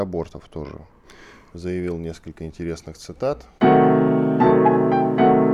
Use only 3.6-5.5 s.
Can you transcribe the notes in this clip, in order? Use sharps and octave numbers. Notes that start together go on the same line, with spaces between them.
C3 D#3 F#3 A3 F#5
C3 D#3 F#3 A3 A5
G#5
G5
C3 D#3 F#3 A3 F#5